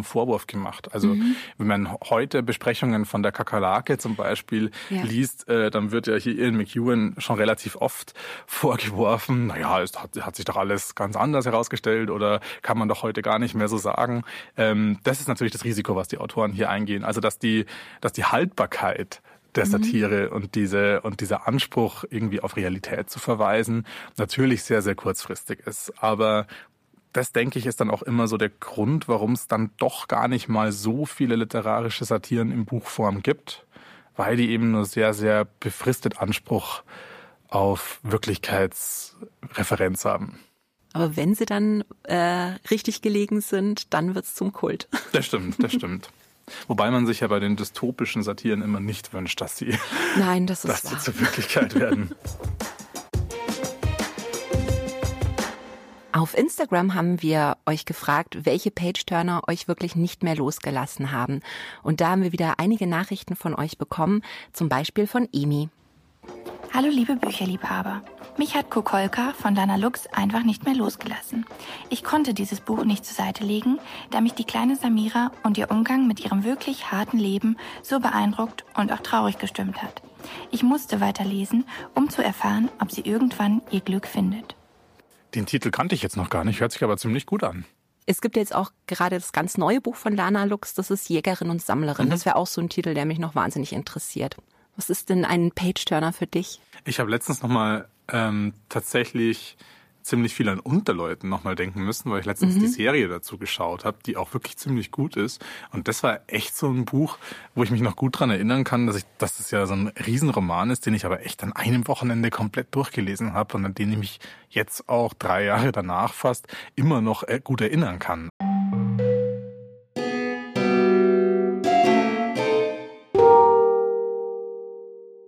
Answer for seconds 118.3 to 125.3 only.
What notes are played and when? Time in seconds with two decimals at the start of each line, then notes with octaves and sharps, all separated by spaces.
118.40 G3
118.73 A#2
118.99 B4
119.96 B3 G#4
120.55 G3 B3 F#4 E5
121.64 E4 F#4 D#5 F5
121.84 A3 A#3 C#4
122.35 C4 D#4 A4
123.15 G4 A#4